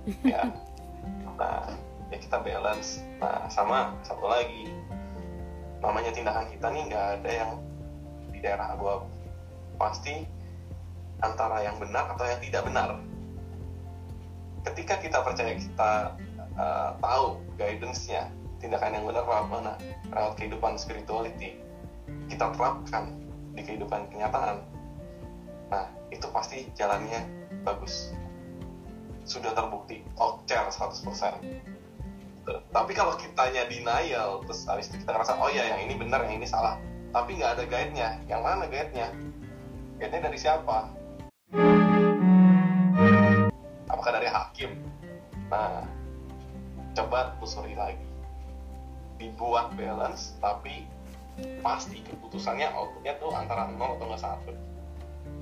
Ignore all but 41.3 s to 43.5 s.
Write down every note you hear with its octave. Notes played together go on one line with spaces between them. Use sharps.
F3 G#3 D4 G#4
E3 F#3
G#2 G3 A#4 D#5